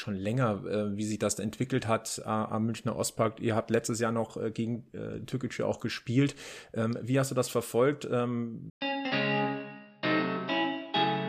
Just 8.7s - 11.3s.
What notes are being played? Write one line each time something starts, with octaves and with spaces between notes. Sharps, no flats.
C#4
C4
C#3 G#3 C#4
C3 F#3 A3 C4 D#4
C#4 E4
C#3 F#3 A3 E4 G#4